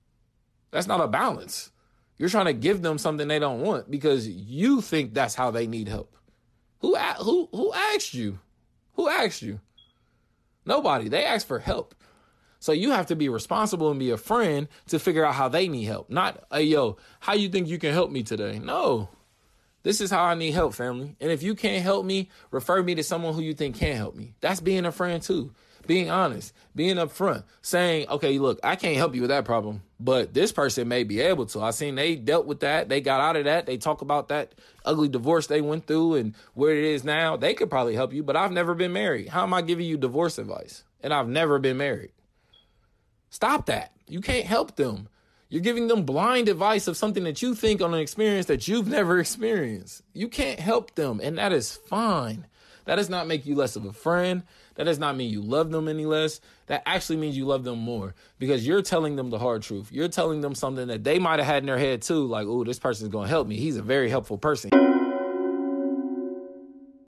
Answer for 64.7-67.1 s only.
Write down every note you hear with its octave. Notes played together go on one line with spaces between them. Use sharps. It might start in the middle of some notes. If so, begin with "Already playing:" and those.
C4 C#4 F4 F#4 C#5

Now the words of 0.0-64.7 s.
That's not a balance. You're trying to give them something they don't want because you think that's how they need help. Who who who asked you? Who asked you? Nobody. They asked for help. So you have to be responsible and be a friend to figure out how they need help. Not, hey, yo, how you think you can help me today? No. This is how I need help, family. And if you can't help me, refer me to someone who you think can help me. That's being a friend too. Being honest, being upfront, saying, okay, look, I can't help you with that problem, but this person may be able to. I seen they dealt with that. They got out of that. They talk about that ugly divorce they went through and where it is now. They could probably help you, but I've never been married. How am I giving you divorce advice? And I've never been married. Stop that. You can't help them. You're giving them blind advice of something that you think on an experience that you've never experienced. You can't help them, and that is fine. That does not make you less of a friend. That does not mean you love them any less. That actually means you love them more because you're telling them the hard truth. You're telling them something that they might have had in their head too, like, oh, this person's going to help me. He's a very helpful person.